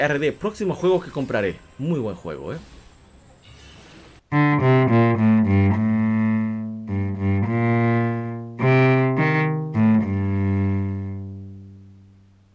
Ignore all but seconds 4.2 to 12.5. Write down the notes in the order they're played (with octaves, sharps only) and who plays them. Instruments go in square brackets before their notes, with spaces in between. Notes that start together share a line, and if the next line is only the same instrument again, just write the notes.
[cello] D3
C3
A#2
A2
G2
A2
G2
G2
A#2
C3
D#3
A2
G2